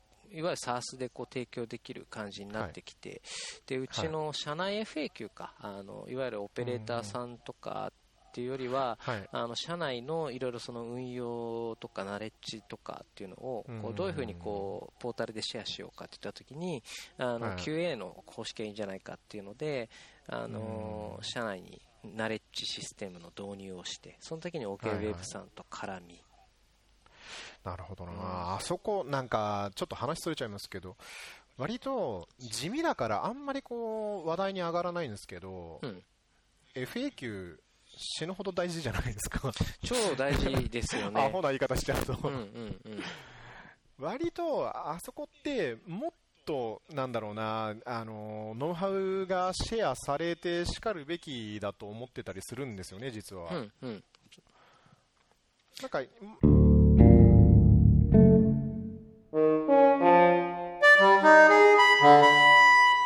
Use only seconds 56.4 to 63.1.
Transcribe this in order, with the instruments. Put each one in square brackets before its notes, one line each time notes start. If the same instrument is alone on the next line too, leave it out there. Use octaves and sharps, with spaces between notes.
[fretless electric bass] D1 D2
D1 G#1 D2 A#2
F#1 A3
[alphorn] D#3
C#4
F3
[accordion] D5
G3
D#4
G#4
B5
D3
B5